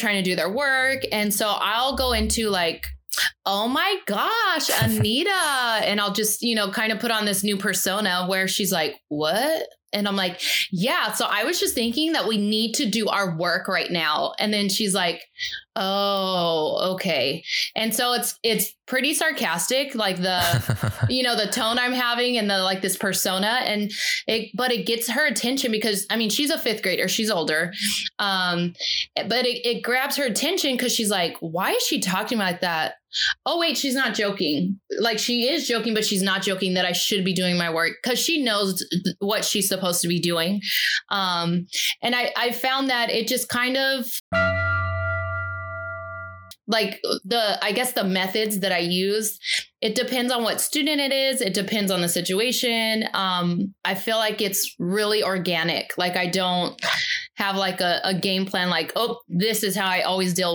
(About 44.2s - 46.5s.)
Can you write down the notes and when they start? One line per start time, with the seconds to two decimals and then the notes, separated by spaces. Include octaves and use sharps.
44.32 F#2 E5 D6 F6 B6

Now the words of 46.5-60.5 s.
like the i guess the methods that i use it depends on what student it is. It depends on the situation. Um i feel like it's really organic. Like i don't have like a, a game plan like oh this is how i always deal